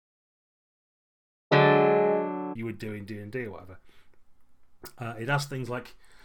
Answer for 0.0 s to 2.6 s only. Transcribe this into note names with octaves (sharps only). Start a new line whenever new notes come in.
D3 F#3 G#3 D4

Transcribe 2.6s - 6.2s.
you would do in D and D or whatever. Uh, it has things like